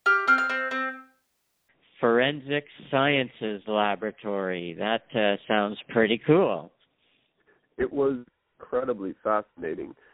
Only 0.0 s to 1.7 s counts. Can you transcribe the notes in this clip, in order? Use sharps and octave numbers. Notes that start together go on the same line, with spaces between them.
G4 F6
C4 F6
F6
C4
C4